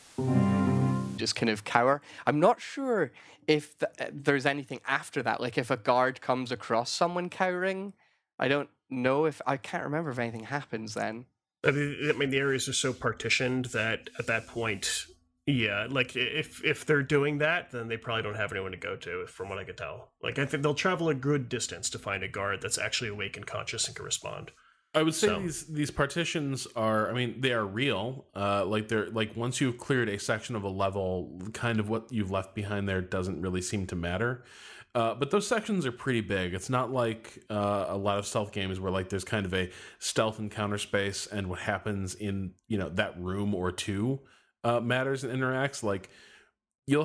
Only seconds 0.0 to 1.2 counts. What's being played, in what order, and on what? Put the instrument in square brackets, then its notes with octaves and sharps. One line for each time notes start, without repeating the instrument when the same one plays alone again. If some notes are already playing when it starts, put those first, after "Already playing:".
[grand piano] C3
[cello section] G2 D3 G3 C4 F4 [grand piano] B2
[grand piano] C3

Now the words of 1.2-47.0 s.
just kind of cower. I'm not sure if the, eh, there's anything after that. Like if a guard comes across someone cowering, I don't know if I can't remember if anything happens then. I mean, the areas are so partitioned that at that point, yeah, like if if they're doing that, then they probably don't have anyone to go to, from what I could tell. Like I think they'll travel a good distance to find a guard that's actually awake and conscious and can respond. I would say so. these these partitions are. I mean, they are real. Uh, like they're like once you've cleared a section of a level, kind of what you've left behind there doesn't really seem to matter. Uh, but those sections are pretty big. It's not like uh, a lot of stealth games where like there's kind of a stealth encounter space, and what happens in you know that room or two uh, matters and interacts, like you'll